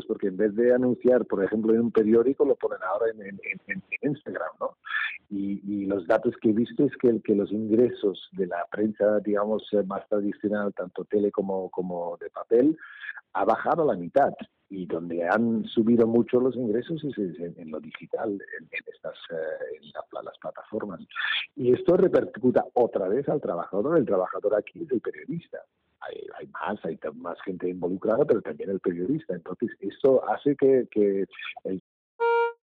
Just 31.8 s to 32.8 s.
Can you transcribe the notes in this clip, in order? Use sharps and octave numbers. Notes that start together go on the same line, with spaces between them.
A#4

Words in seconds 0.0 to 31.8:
porque en vez de anunciar, por ejemplo, en un periódico, lo ponen ahora en, en, Instagram, ¿no? Y, y, los datos que he visto es que, que los ingresos de la prensa, digamos, eh, más tradicional, tanto tele como, como de papel, ha bajado a la mitad y donde han subido mucho los ingresos es en, lo digital, en, estas eh, en las plataformas. Y esto repercuta otra vez al trabajador. El trabajador aquí es el periodista hay, hay, más, hay más gente involucrada, pero también el periodista. Entonces, esto hace que, que el